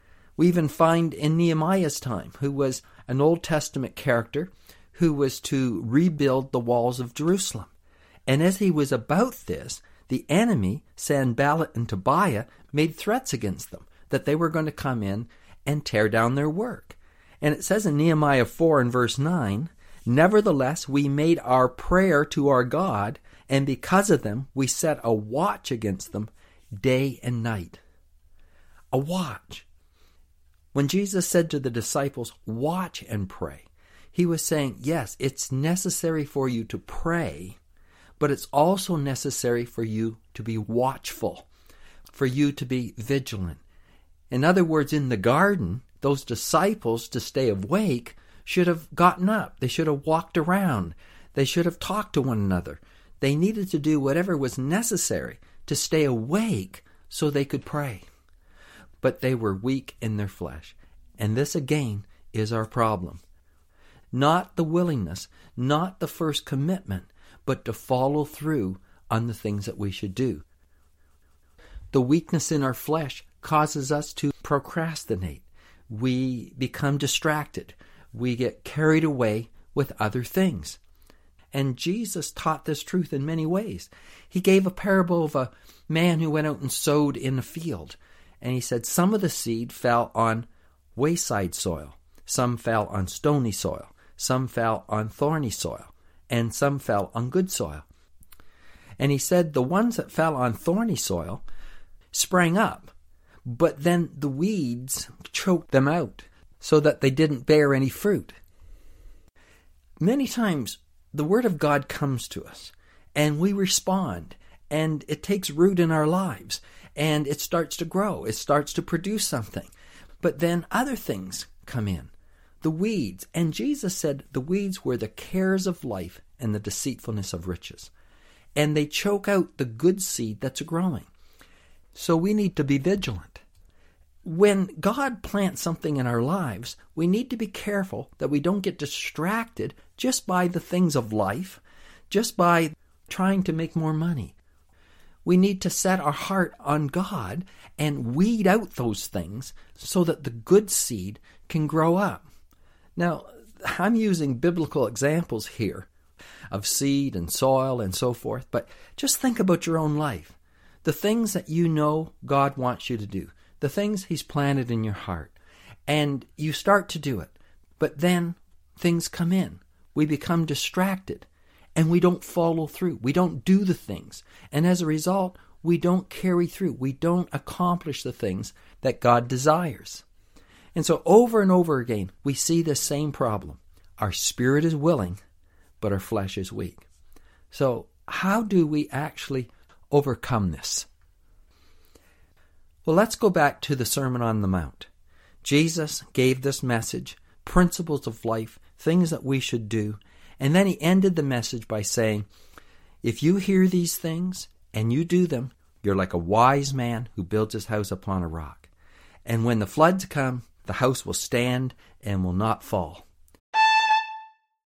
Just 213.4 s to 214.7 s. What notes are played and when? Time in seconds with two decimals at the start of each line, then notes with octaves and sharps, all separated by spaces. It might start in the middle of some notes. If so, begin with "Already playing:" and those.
213.55 A5